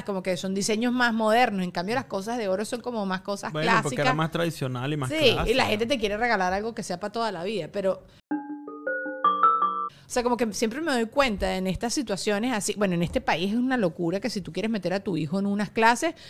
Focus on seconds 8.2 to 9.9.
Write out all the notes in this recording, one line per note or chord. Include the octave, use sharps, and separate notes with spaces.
D4
D4
A4
C5
D4
A#4 D6
A#4 E6
F4 D6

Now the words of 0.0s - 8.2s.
Como que son diseños más modernos. En cambio, las cosas de oro son como más cosas Bueno, clásicas. porque era más tradicional y más Sí, y la gente te quiere regalar algo que sea para toda la vida, pero,